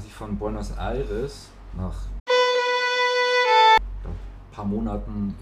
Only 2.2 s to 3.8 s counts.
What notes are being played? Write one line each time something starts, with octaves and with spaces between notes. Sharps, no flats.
B4
B4
A4